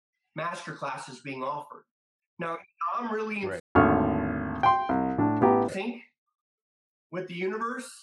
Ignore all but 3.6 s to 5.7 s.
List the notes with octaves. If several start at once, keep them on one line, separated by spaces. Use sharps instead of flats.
G#1 D#2 D3 A3 C#6 F6
G5 C6
C2
A2 D4
A1 B3 G4 G5 A#5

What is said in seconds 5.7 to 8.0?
sync with the universe.